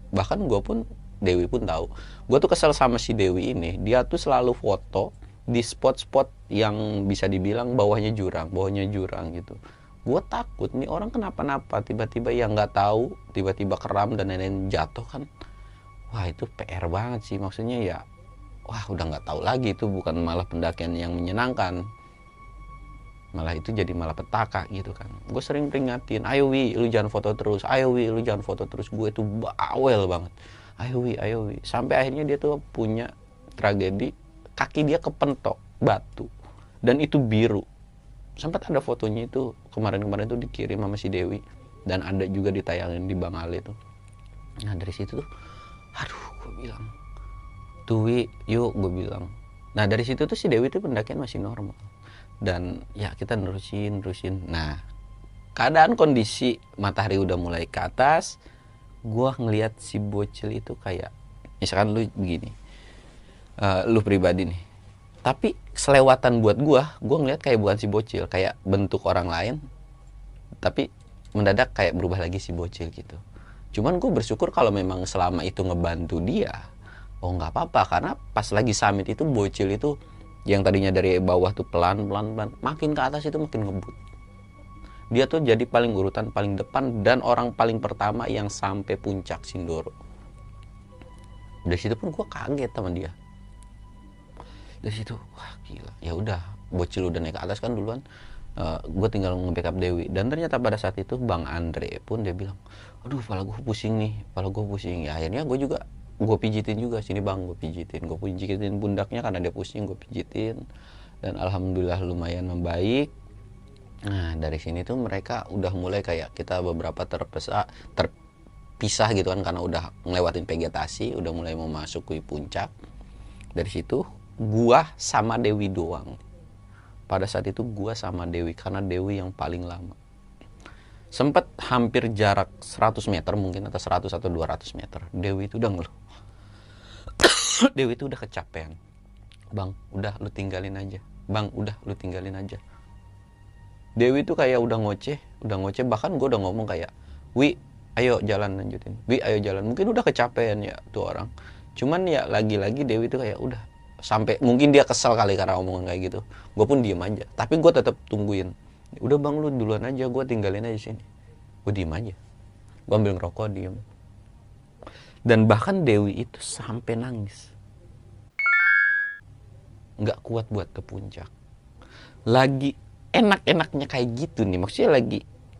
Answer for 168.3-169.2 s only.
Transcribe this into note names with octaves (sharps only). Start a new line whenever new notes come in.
C#7
F6
A6
G6
G#6